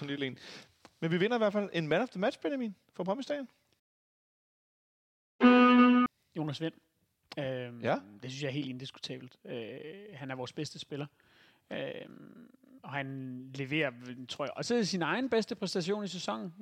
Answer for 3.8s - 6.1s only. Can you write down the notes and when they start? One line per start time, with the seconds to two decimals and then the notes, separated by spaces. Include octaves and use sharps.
5.41 B3